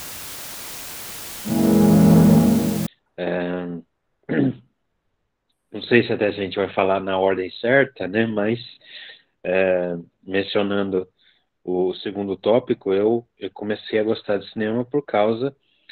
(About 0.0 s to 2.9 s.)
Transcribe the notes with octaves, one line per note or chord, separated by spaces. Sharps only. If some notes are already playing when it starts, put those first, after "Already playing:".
F2 A#2 E3 G#3 A#3 C#4